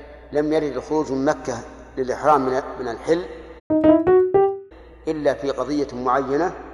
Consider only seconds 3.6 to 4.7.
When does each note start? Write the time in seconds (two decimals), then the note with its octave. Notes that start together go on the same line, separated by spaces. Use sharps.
3.70 D#4
3.84 D#4
3.88 E4
4.07 F#4
4.34 G4